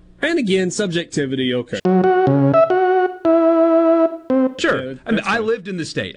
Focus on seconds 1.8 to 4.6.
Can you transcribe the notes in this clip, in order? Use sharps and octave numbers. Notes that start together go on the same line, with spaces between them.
F#3
F#4
C#3
E5
F#4
E4
C4